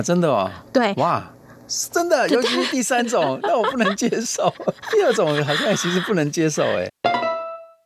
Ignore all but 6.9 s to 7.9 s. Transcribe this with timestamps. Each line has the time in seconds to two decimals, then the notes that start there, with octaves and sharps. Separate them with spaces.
7.06 F5
7.14 B5
7.22 E5